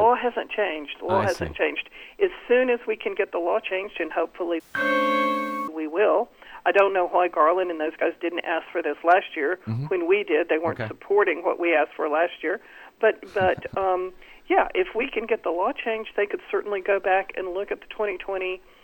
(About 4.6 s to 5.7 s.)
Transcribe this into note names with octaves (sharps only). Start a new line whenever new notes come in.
A3 C#4 D4 C5 C#5 C#6 G6